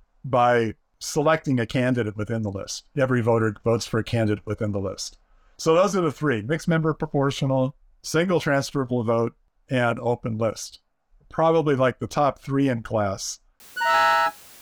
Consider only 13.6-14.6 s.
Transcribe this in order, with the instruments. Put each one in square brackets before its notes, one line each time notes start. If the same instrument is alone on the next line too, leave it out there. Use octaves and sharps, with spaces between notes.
[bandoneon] F#6
A#5
E5
E6
G#5